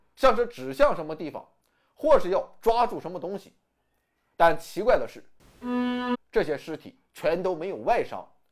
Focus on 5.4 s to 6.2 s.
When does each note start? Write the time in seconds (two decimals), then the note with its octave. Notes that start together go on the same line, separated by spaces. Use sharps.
5.65 B3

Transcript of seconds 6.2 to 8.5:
这些尸体全都没有外伤，